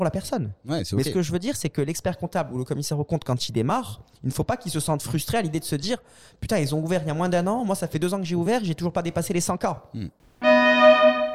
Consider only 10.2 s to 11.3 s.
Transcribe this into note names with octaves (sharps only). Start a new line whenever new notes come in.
B3 D#5